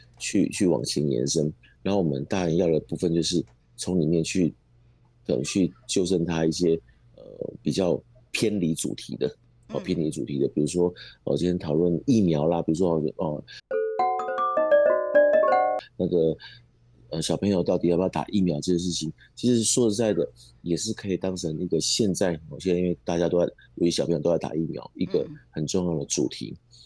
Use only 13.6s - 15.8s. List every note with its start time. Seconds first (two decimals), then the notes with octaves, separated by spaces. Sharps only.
13.71 A4 C5
13.99 F#4 F#5
14.19 D#6
14.28 C5
14.38 D6
14.57 D#4 D#5
14.71 D5
14.86 F#4 C5 D#5
15.14 D4 D5
15.33 D#5
15.43 G4
15.48 C5 F#5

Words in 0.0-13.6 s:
去去往前延伸。然后我们大人要的部分就是从里面去可能去纠正他一些呃比较偏离主题的。哦，偏离主题的，比如说，我今天讨论疫苗啦，比如说哦，